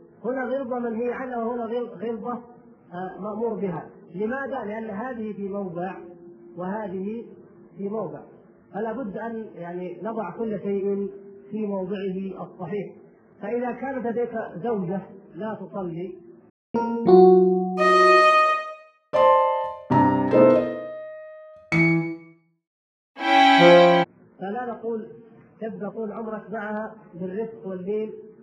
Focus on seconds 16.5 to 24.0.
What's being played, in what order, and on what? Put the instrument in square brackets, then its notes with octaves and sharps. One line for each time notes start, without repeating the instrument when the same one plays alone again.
[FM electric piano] A#3 A#4
F#3 F4 F#4
[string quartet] D#5
[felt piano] C5 D5 D#5 A5 C6
G2 C3 A#5
B3 D#4 E4 A4 A#4 C5
D#5
E3 C#7
[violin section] C#4 E4 G5
[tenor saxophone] F3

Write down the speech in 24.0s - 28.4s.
فلا نقول تبدأ طول عمرك معها بالرفق واللين